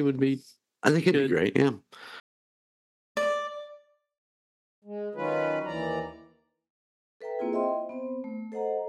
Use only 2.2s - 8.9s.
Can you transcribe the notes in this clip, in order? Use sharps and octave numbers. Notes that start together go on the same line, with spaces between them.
D5
G#3
D#3 F#3 C#4 F4 B4
D#2 E3 D5 A#5
A4 B4 E5 G5 A#5
A#3 C4 E4 F4 G#4
C5 D#5 E5 G5 C6
B3 C4 C5
A3
A4 C5 D#5 F#5 A#5